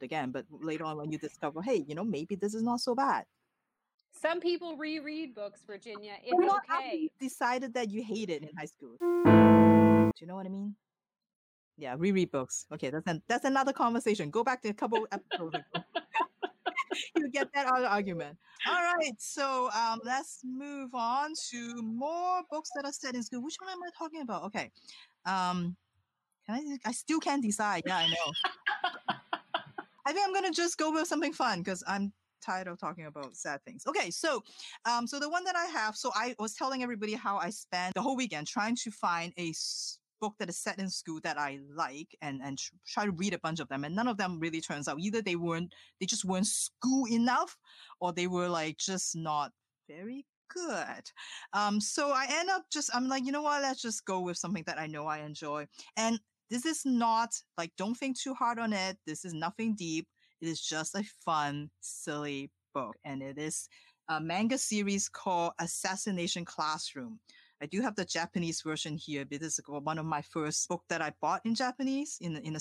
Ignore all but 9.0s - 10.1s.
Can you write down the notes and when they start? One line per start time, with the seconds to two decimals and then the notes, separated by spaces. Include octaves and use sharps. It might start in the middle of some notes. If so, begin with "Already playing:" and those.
Already playing: F4
9.25 G#2 E3 A3